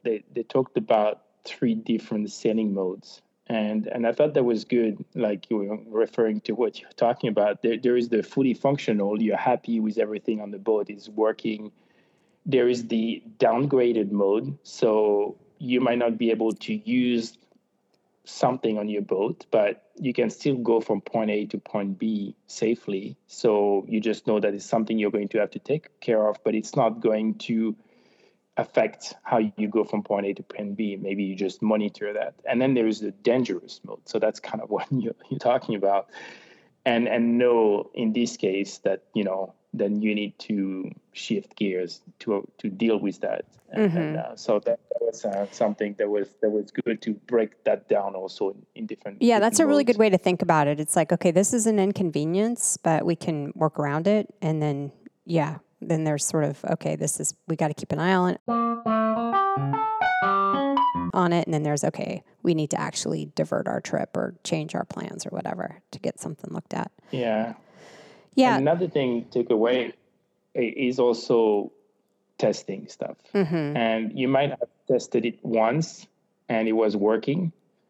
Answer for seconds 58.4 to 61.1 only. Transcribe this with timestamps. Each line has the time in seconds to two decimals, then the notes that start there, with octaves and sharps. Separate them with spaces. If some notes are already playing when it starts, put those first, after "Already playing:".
58.48 A#3
58.86 A3
59.16 A#3
59.33 G4
59.57 C#3
59.73 A4
60.01 F#5
60.22 G3
60.53 C#4
60.77 B5
60.95 F2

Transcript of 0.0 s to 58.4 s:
they they talked about three different sailing modes, and and I thought that was good. Like you were referring to what you're talking about. There there is the fully functional. You're happy with everything on the boat is working. There is the downgraded mode, so you might not be able to use something on your boat, but you can still go from point A to point B safely. So you just know that it's something you're going to have to take care of, but it's not going to affect how you go from point A to point B. Maybe you just monitor that. And then there is the dangerous mode. So that's kind of what you're, you're talking about. And and know in this case that, you know, then you need to shift gears to to deal with that. And, mm-hmm. and uh, so that, that was uh, something that was that was good to break that down also in, in different. Yeah, different that's a really good way to think about it. It's like okay, this is an inconvenience, but we can work around it, and then yeah, then there's sort of okay, this is we got to keep an eye on